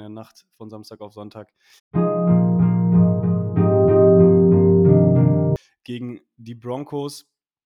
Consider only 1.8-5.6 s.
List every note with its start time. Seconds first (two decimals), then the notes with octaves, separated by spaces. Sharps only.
1.93 F3 G#3 D#4 G#4
2.27 A#2 F3 A#3
2.59 A#2 F3 A#3
2.92 G#2 F3 G#3
3.23 G#2 F3 G#3
3.56 G#2 F3 C4 D#4 G4
3.87 G#2 F3 C4 D#4 G4
4.18 G2 F3 A#3
4.51 G2 F3 A#3
4.84 C3 D#3 A#3 D4
5.15 C3 D#3 A#3 D4